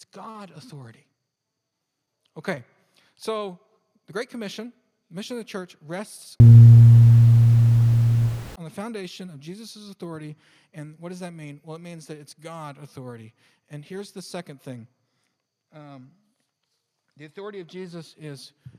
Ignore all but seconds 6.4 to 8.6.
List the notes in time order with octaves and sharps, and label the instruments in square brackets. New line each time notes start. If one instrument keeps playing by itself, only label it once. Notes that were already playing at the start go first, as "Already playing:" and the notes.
Already playing: [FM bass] A#2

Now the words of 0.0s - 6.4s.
God authority. Okay, so the Great Commission, the mission of the church, rests